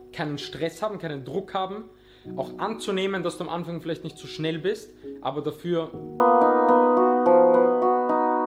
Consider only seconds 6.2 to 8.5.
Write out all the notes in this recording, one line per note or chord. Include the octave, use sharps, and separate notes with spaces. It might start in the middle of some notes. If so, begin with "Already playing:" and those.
Already playing: A#3 B3 F4
D#4
B3
F#4
F3
B3
F#4
D#4